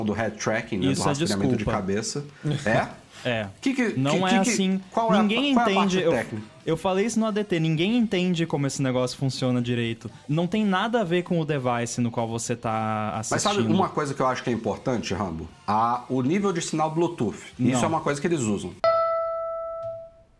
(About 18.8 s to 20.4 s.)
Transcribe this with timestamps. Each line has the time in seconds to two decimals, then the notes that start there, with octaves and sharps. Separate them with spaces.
18.84 E5